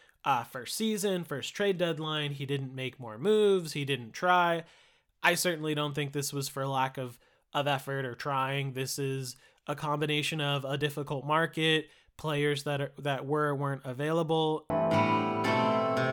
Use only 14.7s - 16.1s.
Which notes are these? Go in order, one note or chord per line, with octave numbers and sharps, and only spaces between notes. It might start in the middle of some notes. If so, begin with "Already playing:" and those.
Already playing: G2 E3 A3 C4 B4
A2 G3 B3
B2 A3 C4 A4
C3